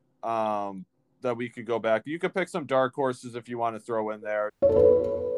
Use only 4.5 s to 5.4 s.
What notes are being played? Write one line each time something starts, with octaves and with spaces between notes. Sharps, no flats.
C#5
A4
B4